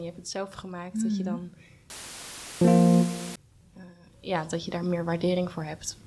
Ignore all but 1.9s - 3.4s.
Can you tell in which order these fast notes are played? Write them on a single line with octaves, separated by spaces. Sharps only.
F3 A#3 F4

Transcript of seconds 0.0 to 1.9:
hebt het zelf gemaakt, dat je dan